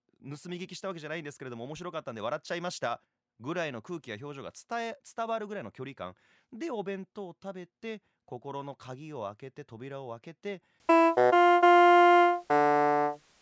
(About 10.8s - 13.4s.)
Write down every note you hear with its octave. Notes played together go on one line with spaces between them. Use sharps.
E4
B2
F4
F4
D3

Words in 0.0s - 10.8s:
盗み聞きしたわけじゃないんですけれども面白かったんで笑っちゃいました。ぐらいの空気や表情が伝え伝わるぐらいの距離感でお弁当を食べて心の鍵を開けて扉を開けて